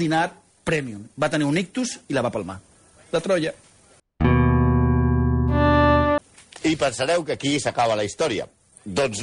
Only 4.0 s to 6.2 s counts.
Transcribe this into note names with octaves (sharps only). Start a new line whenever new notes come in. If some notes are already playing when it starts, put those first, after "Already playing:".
D#2 B2
D4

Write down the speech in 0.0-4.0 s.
dinar premium. Va tenir un ictus i la va palmar. La Troia.